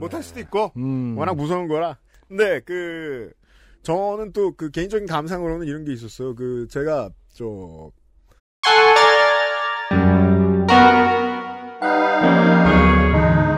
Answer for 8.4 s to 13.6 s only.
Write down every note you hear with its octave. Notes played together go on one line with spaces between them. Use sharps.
A4 F#5 G#5 C6 C#6
D5 A#5 F6 G#6 A6
F#2 G3
B3 F#4 A#4
G3 D#4 B4 F5 F#5
F3 A#3 C4 C#4
D2 F#3 B3 G#4 C#5
G#2 D3 E3 G#3 D#4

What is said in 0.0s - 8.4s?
못할 수도 있고. 음. 워낙 무서운 거라. 근데 그 저는 또 그 개인적인 감상으로는 이런 게 있었어요. 그 제가 저